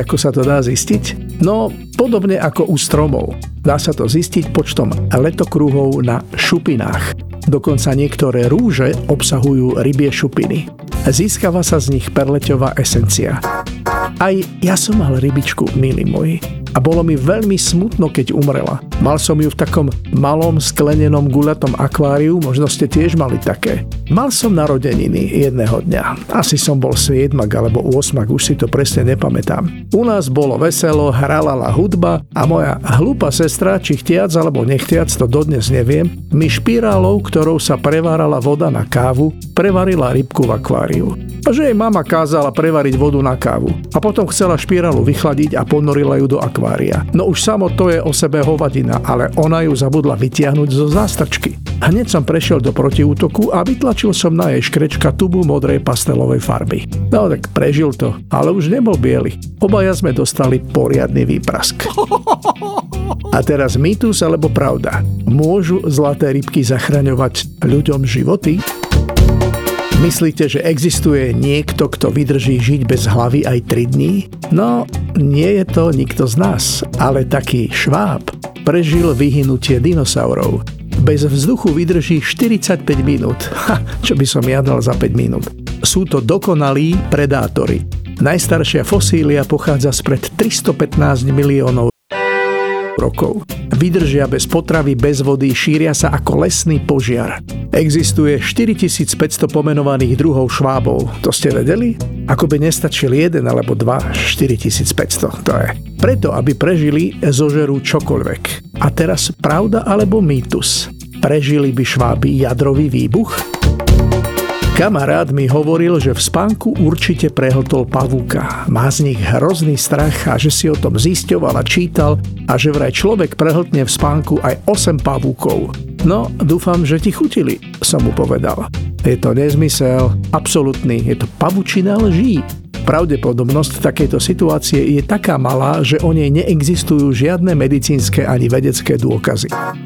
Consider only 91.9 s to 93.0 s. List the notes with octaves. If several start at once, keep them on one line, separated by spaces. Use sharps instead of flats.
G4 B4 D5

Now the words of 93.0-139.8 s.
rokov. Vydržia bez potravy, bez vody, šíria sa ako lesný požiar. Existuje 4500 pomenovaných druhov švábov. To ste vedeli? Ako by nestačil jeden alebo dva, 4500 to je. Preto, aby prežili, zožerú čokoľvek. A teraz pravda alebo mýtus? Prežili by šváby jadrový výbuch? Kamarát mi hovoril, že v spánku určite prehltol pavúka. Má z nich hrozný strach a že si o tom zisťoval a čítal a že vraj človek prehltne v spánku aj 8 pavúkov. No, dúfam, že ti chutili, som mu povedal. Je to nezmysel, absolútny, je to pavučina lží. Pravdepodobnosť takejto situácie je taká malá, že o nej neexistujú žiadne medicínske ani vedecké dôkazy.